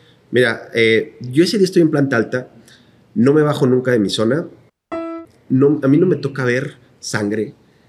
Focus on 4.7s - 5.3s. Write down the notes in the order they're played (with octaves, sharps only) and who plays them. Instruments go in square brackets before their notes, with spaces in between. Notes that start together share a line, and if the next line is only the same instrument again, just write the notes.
[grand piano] E4 E5